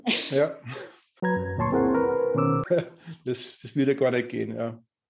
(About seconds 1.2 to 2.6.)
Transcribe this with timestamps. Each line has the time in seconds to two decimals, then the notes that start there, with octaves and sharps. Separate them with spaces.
1.22 F#3 B4 A#5 G#6
1.36 F#2
1.57 D2 A#2 C#5 A5 C6 C#6
1.72 C4 E4 G#4 A#4 C5 F#5
1.95 A#4 B4
2.35 B2 D#3 C#4 C5 D6 E6